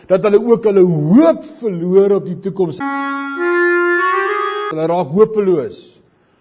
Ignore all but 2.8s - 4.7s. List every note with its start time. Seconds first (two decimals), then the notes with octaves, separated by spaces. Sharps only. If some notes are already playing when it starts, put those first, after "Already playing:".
Already playing: C#4
3.37 F4
3.98 F#4
4.12 G4
4.27 G#4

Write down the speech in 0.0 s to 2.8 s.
dat hulle ook hulle hoop verloor op die toekoms.